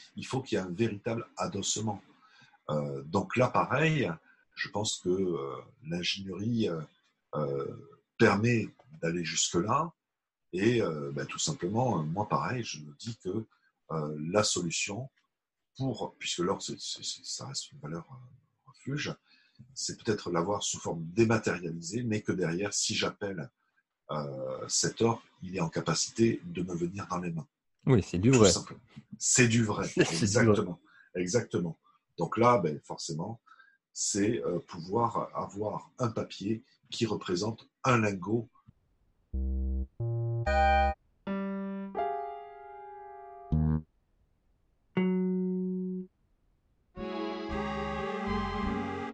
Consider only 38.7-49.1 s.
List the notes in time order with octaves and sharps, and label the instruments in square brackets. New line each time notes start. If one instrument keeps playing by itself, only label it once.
[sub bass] C2
A#2
[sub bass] C#2 [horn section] B4 D#5 G5
[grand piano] G3
G4 G#4 F5
[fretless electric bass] D#2
[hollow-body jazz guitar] F#3
[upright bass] G3 A3 [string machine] E4 G#4 G#5 [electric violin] F#4 C#5
[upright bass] C#2 D#3 [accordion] G4 G#4 [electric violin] C#5 [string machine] A#5
[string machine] G3 A3
[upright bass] F1 [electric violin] C6
[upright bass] F#2 C#3 [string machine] A#3 [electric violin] C#4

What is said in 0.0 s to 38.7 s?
Il faut qu'il y ait un véritable adossement. Euh, donc là, pareil, je pense que euh, l'ingénierie permet d'aller jusque-là. Et ben, tout simplement, moi, pareil, je me dis que la solution pour, puisque l'or, ça reste une valeur refuge, c'est peut-être l'avoir sous forme dématérialisée, mais que derrière, si j'appelle euh, cet or, il est en capacité de me venir dans les mains. Oui, c'est du vrai. C'est du vrai, exactement. Exactement. Donc là, ben, forcément, c'est euh, pouvoir avoir un papier qui représente un lingot